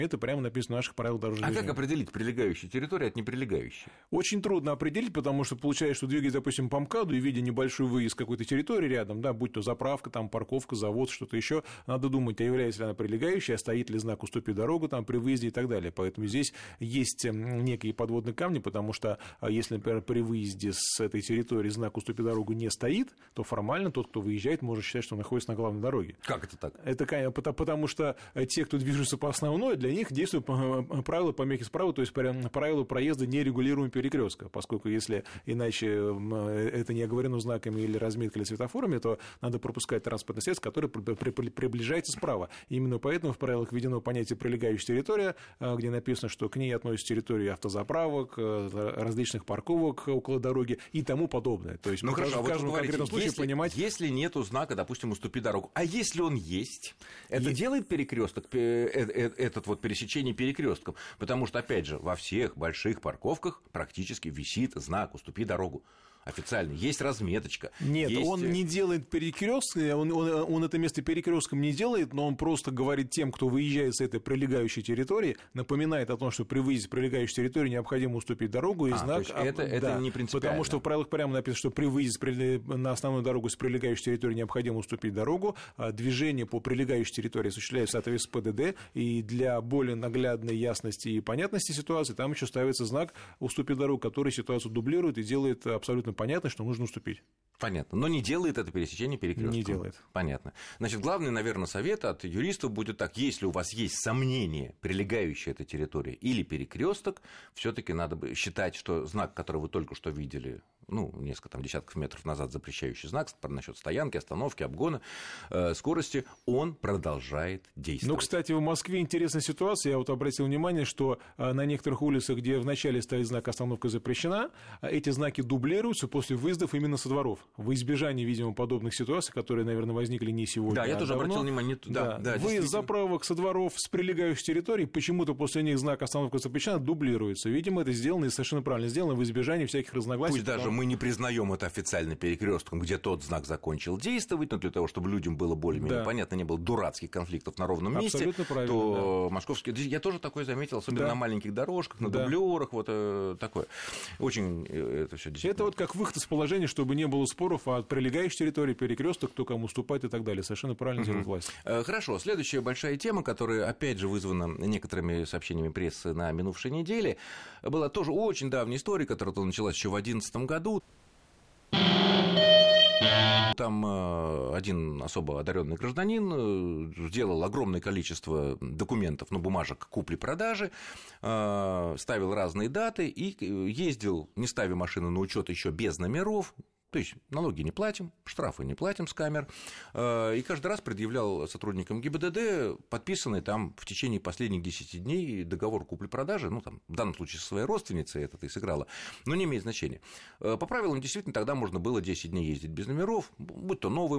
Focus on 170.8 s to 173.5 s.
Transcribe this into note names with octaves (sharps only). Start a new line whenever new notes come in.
F3 G3
D#5
A2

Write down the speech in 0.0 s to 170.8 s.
Это прямо написано в наших правилах дорожного а движения. А как определить прилегающую территорию от неприлегающей? Очень трудно определить, потому что получается, что двигаясь, допустим, по МКАДу и видя небольшой выезд какой-то территории рядом, да, будь то заправка, там парковка, завод, что-то еще, надо думать, а является ли она прилегающей, а стоит ли знак «Уступи дорогу» там при выезде и так далее. Поэтому здесь есть некие подводные камни, потому что а, если, например, при выезде с этой территории знак «Уступи дорогу» не стоит, то формально тот, кто выезжает, может считать, что он находится на главной дороге. Как это так? Это потому что э, те, кто движется по основной, для них действует э, правило помехи справа, то есть правило проезда нерегулируемого перекрестка, поскольку если иначе э, это не оговорено знаками или разметкой или светофорами, то надо пропускать транспортное средство, которое приближается справа. Именно поэтому в правилах введено понятие прилегающая территория, где написано, что к ней относятся территории автозаправок, различных парковок около дороги и тому подобное. То есть ну, хорошо, в каждом говорите, конкретном случае если, понимать... Если нету знака, допустим, уступи дорогу, а если он есть, это есть. делает перекресток, этот вот пересечение перекрестком, потому что, опять же, во всех больших парковках практически висит знак «уступи дорогу» официально, есть разметочка. Нет, есть... он не делает перекресток, он, он, он это место перекрестком не делает, но он просто говорит тем, кто выезжает с этой прилегающей территории, напоминает о том, что при выезде с прилегающей территории необходимо уступить дорогу и а, знак. То это, да, это не принципиально. Потому что в правилах прямо написано, что при выезде на основную дорогу с прилегающей территории необходимо уступить дорогу, а движение по прилегающей территории осуществляется в соответствии с ПДД, и для более наглядной ясности и понятности ситуации там еще ставится знак «уступи дорогу», который ситуацию дублирует и делает абсолютно понятно, что нужно уступить. Понятно. Но не делает это пересечение перекрестка. Не делает. Понятно. Значит, главный, наверное, совет от юристов будет так: если у вас есть сомнения, прилегающие этой территории или перекресток, все-таки надо бы считать, что знак, который вы только что видели, ну, несколько там десятков метров назад запрещающий знак насчет стоянки, остановки, обгона э, скорости, он продолжает действовать. Ну, кстати, в Москве интересная ситуация. Я вот обратил внимание, что э, на некоторых улицах, где вначале стоит знак «Остановка запрещена», эти знаки дублируются после выездов именно со дворов. В избежании, видимо, подобных ситуаций, которые, наверное, возникли не сегодня. Да, я а тоже давно. обратил внимание. Да, да, да, Выезд заправок со дворов с прилегающих территорий, почему-то после них знак «Остановка запрещена» дублируется. Видимо, это сделано и совершенно правильно сделано в избежании всяких разногласий. Пусть даже мы не признаем это официально перекрестком, где тот знак закончил действовать, но для того, чтобы людям было более-менее да. понятно, не было дурацких конфликтов на ровном месте, Абсолютно то да. московский... Я тоже такое заметил, особенно да. на маленьких дорожках, на да. дублерах, вот э, такое. Очень э, это все действительно... Это вот как выход из положения, чтобы не было споров о прилегающей территории, перекресток, кто кому уступает и так далее. Совершенно правильно делает власть. Э, хорошо. Следующая большая тема, которая, опять же, вызвана некоторыми сообщениями прессы на минувшей неделе, была тоже очень давняя история, которая началась еще в 2011 году.